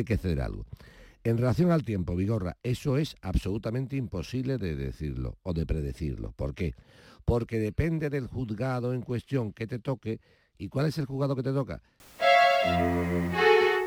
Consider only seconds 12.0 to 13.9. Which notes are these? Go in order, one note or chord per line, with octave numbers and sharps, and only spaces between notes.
C#5 E5 F5
F2
F#4 G#4 A4